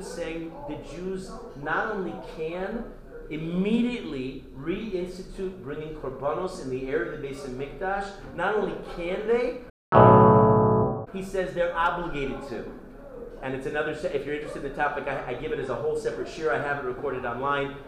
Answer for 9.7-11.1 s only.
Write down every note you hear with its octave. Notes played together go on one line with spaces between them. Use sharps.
B1 A2 C#3 F#3